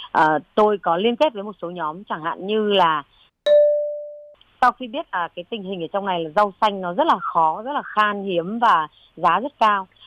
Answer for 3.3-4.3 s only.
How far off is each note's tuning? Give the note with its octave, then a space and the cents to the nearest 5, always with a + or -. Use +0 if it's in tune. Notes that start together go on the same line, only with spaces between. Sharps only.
D5 +10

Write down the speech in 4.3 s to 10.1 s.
sau khi biết là cái tình hình ở trong này là rau xanh nó rất là khó, rất là khan hiếm và giá rất cao